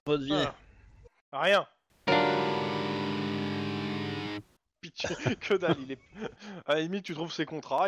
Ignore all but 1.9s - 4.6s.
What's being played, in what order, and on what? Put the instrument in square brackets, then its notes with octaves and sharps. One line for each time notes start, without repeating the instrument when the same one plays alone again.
[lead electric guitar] G#2 B4 [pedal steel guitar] D3 G3 [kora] F#3 F4 [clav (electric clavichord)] D4 A#4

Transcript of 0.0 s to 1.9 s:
Votre vie. Ah, Rien.